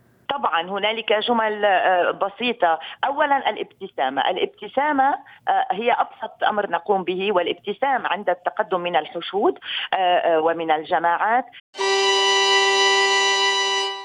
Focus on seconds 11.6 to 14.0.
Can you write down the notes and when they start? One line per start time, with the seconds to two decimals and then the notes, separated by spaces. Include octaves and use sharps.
11.78 G4 B5